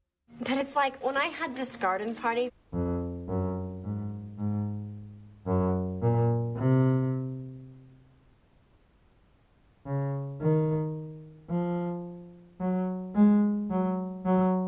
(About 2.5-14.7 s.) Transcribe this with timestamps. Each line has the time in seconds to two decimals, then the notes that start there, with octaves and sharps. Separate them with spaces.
2.73 F2
3.28 F#2
3.83 G#2
4.38 G#2
5.47 F#2
6.02 A#2
6.57 C3
9.86 C#3
10.41 D#3
11.50 F3
12.60 F#3
13.15 G#3
13.70 F#3
14.25 F#3